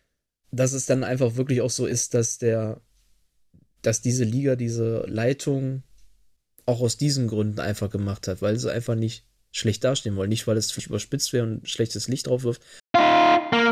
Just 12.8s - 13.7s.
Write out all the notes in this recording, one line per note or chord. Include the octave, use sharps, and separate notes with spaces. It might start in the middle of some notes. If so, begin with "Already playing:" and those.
D#4 F4
A#3